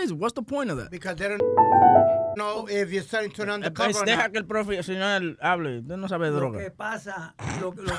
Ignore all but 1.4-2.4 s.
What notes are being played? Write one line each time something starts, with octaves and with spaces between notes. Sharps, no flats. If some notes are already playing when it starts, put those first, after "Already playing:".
Already playing: A4 B4
A5
G5
F#5
E5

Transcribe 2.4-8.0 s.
know if you're selling to Eh, undercover pues or deja not. que el profesional hable, usted no sabe de Lo droga. que pasa, lo, lo